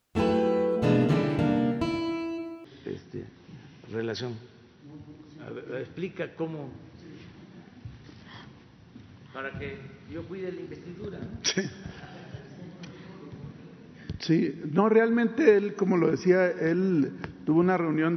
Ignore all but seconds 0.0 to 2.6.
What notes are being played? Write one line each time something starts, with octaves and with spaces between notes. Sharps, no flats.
F#3 A3 E4 G4 B4
B2 E3 F3 G#3 A#3 D4
D3 E3 G3 C#4 D4 E4
C3 A#3 D4
E4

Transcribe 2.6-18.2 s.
este, relación. explica cómo para que yo cuide la investidura. Sí, no, realmente él, como lo decía, él tuvo una reunión